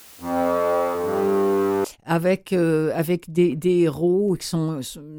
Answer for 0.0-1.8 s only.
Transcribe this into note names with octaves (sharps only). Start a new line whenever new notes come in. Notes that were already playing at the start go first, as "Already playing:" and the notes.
F2
G2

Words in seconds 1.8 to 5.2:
avec, euh, avec des, des, héros qui sont,